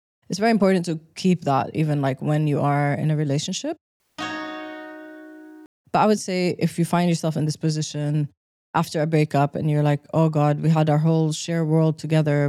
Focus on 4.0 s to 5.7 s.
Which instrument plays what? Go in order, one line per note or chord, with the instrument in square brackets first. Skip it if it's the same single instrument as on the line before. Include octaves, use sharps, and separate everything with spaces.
[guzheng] D#4 F#4 C#5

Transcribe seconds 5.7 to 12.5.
But I would say if you find yourself in this position after a breakup and you're like, oh God, we had our whole shared world together,